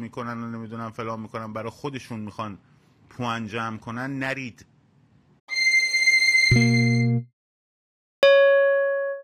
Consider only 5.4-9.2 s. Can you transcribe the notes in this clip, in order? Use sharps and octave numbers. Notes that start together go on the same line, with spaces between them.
C7
B2 A#3
C#5